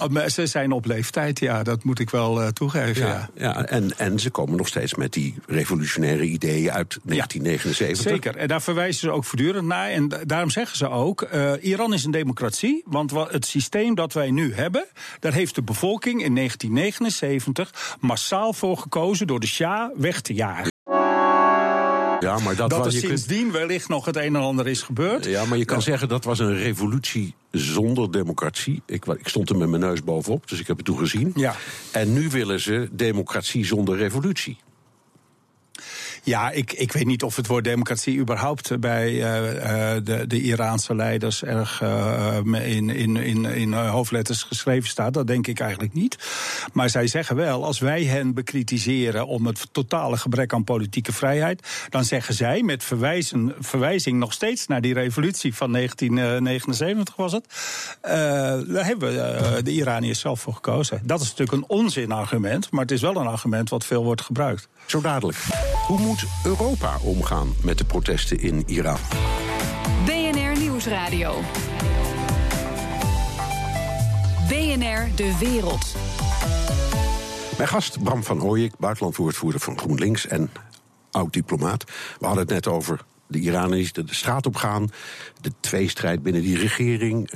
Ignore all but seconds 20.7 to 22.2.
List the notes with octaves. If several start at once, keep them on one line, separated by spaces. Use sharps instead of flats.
G3 C#4 D4 E4 F#4 C#5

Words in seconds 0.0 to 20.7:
Oh, ze zijn op leeftijd, ja, dat moet ik wel uh, toegeven. Ja, ja. En, en ze komen nog steeds met die revolutionaire ideeën uit 1979. Zeker, en daar verwijzen ze ook voortdurend naar. En daarom zeggen ze ook: uh, Iran is een democratie. Want het systeem dat wij nu hebben, daar heeft de bevolking in 1979 massaal voor gekozen door de Shah weg te jagen.